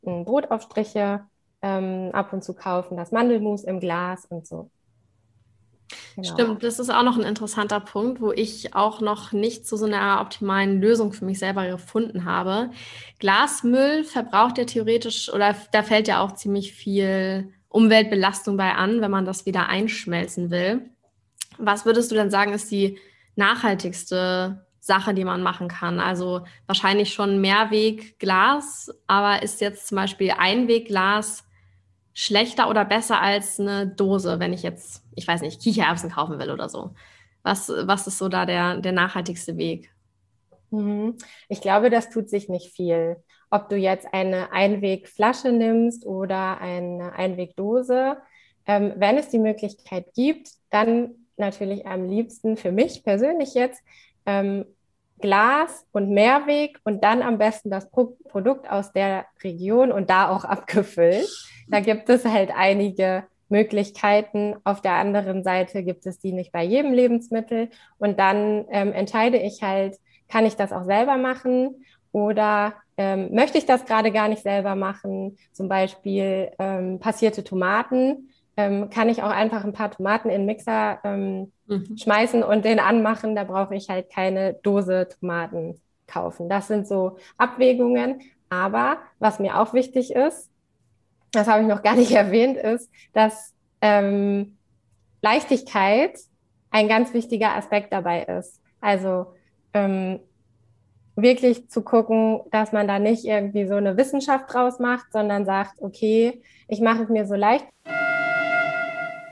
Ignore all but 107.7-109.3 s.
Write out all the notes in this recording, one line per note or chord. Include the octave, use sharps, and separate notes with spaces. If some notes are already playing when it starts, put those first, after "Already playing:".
E5 F5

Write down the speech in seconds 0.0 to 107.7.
ähm, Brotaufstriche ähm, ab und zu kaufen, das Mandelmus im Glas und so. Genau. Stimmt, das ist auch noch ein interessanter Punkt, wo ich auch noch nicht zu so einer optimalen Lösung für mich selber gefunden habe. Glasmüll verbraucht ja theoretisch oder da fällt ja auch ziemlich viel Umweltbelastung bei an, wenn man das wieder einschmelzen will. Was würdest du denn sagen, ist die nachhaltigste Sache, die man machen kann? Also wahrscheinlich schon Mehrwegglas, aber ist jetzt zum Beispiel Einwegglas schlechter oder besser als eine Dose, wenn ich jetzt, ich weiß nicht, Kichererbsen kaufen will oder so? Was, was ist so da der, der nachhaltigste Weg? Mhm. Ich glaube, das tut sich nicht viel. Ob du jetzt eine Einwegflasche nimmst oder eine Einwegdose, ähm, wenn es die Möglichkeit gibt, dann natürlich am liebsten für mich persönlich jetzt ähm, Glas und Mehrweg und dann am besten das Pro Produkt aus der Region und da auch abgefüllt. Da gibt es halt einige Möglichkeiten. Auf der anderen Seite gibt es die nicht bei jedem Lebensmittel. Und dann ähm, entscheide ich halt, kann ich das auch selber machen oder ähm, möchte ich das gerade gar nicht selber machen? Zum Beispiel ähm, passierte Tomaten. Ähm, kann ich auch einfach ein paar Tomaten in den Mixer ähm, mhm. schmeißen und den anmachen. Da brauche ich halt keine Dose Tomaten kaufen. Das sind so Abwägungen. Aber was mir auch wichtig ist, das habe ich noch gar nicht erwähnt, ist, dass ähm, Leichtigkeit ein ganz wichtiger Aspekt dabei ist. Also ähm, wirklich zu gucken, dass man da nicht irgendwie so eine Wissenschaft draus macht, sondern sagt, okay, ich mache es mir so leicht